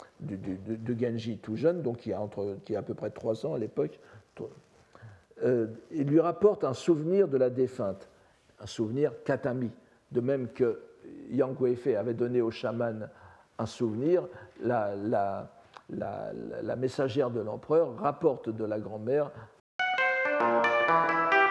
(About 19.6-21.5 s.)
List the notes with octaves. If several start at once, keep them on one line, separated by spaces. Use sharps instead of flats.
F#5
C5
D4
A#2
D5
E3
E4
G4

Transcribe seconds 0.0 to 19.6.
du, Genji tout jeune, donc qui a, entre, qui a à peu près trois ans à l'époque, euh, il lui rapporte un souvenir de la défunte, un souvenir katami, de même que Yang Weifei avait donné au chaman un souvenir, la, la, messagère de l'empereur rapporte de la grand-mère